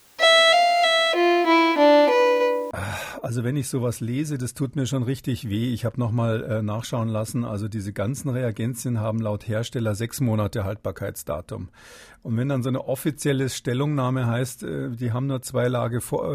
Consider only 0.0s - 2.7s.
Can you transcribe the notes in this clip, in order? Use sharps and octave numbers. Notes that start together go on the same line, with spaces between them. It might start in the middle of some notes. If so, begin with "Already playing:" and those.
E5
F5
E5
F4
E4
D4
B4